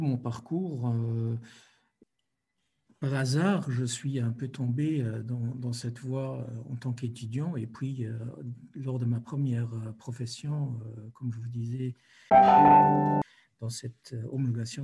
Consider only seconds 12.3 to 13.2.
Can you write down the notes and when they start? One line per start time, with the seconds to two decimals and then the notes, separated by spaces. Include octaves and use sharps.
12.31 G3 E5 G5
12.48 F#5 A5
12.57 D3
12.65 F#5 A5
12.82 D3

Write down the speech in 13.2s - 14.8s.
dans cette homologation